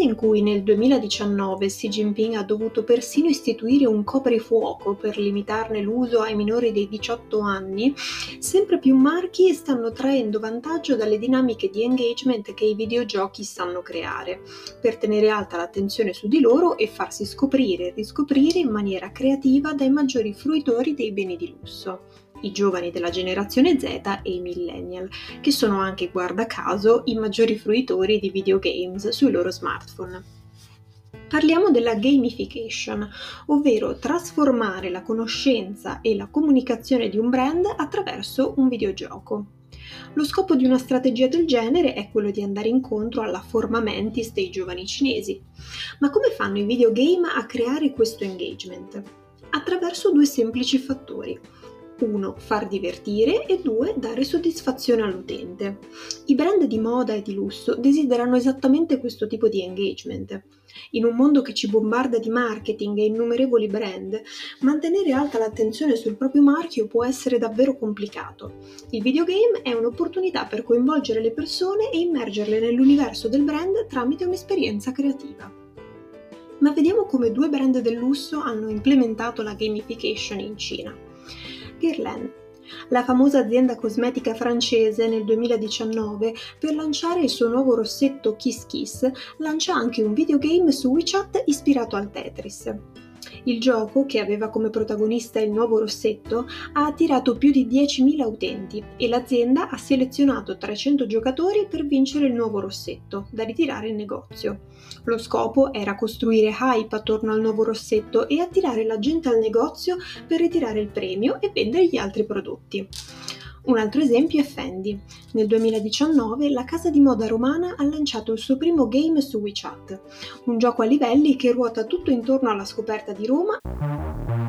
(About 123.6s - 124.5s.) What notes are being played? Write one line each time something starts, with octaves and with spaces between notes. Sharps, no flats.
B1
D3
D#2
D#1
A#2